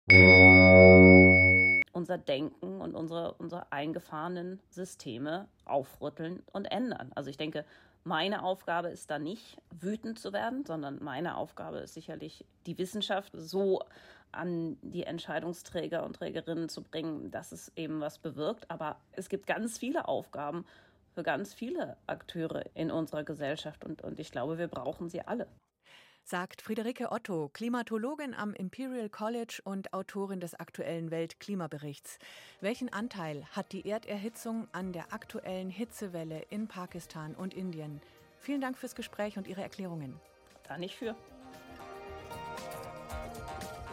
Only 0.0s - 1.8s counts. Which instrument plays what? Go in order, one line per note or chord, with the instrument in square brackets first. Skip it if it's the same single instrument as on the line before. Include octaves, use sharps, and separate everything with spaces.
[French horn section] F#2 [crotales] C#7